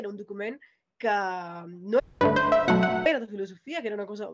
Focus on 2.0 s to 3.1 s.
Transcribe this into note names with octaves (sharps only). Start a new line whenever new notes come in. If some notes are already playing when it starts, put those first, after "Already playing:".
G2 D3 A3 B4
C5
E5
B2 F#3 A3 F#5
F#5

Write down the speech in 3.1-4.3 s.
era de filosofia, que era una cosa